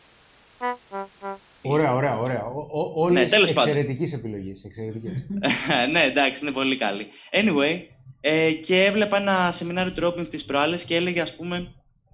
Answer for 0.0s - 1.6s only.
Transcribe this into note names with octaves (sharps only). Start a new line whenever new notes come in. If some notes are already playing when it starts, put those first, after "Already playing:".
B3
G3
G3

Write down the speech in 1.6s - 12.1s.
Ωραία, ωραία, ωραία. Ο, ο, όλες Ναι, τέλος πάντων. εξαιρετικές επιλογές. Εξαιρετικές. ναι, εντάξει, είναι πολύ καλή. Anyway, ε, και έβλεπα ένα σεμινάριο του Robbins τις προάλλες και έλεγε, ας πούμε,